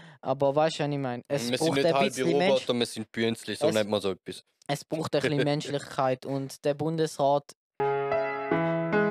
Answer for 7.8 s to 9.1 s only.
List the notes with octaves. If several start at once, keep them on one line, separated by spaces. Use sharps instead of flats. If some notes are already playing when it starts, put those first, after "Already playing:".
Already playing: C#3 G#4
E5
E3
G#3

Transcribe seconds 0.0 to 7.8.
Aber weißt du, was ich meine? Es wir sind braucht nicht ein halbe bisschen Mensch Roboter, wir sind Bünzli, so Es- nennt man so etwas. es braucht ein bisschen Menschlichkeit und der Bundesrat